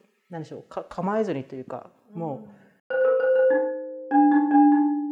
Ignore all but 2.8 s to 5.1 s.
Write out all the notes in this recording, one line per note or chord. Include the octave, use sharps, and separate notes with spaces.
C5
C5
A#4
C5
C5
D#4
D4
D#4
D4
D#4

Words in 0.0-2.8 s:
何でしょうか構えずにというかも